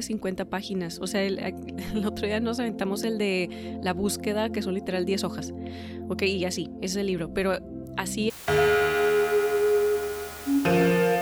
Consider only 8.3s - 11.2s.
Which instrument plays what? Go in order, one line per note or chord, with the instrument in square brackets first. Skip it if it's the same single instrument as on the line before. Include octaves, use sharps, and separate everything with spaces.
[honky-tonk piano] D#2 [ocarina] G#4
[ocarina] C#4
[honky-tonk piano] F3 D#7 [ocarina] A#4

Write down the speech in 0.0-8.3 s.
50 páginas. O sea, el, el, otro día nos aventamos el de la búsqueda, que son literal 10 hojas. Ok, y así, ese es el libro. Pero así